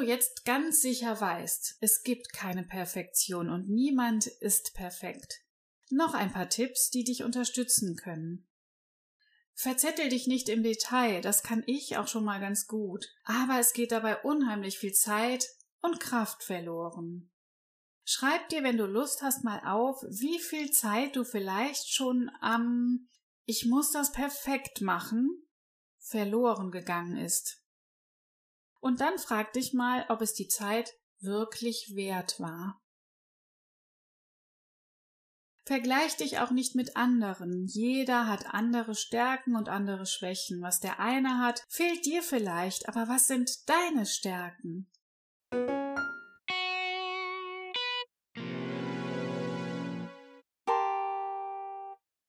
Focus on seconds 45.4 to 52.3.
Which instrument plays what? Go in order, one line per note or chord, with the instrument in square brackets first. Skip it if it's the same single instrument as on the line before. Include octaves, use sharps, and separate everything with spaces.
[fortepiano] B3
C#4
F6
[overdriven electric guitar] F#4
B4
[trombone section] C3 [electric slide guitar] F3 A#3 [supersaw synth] C#4 B4
[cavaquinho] G4 A#4 A5 C6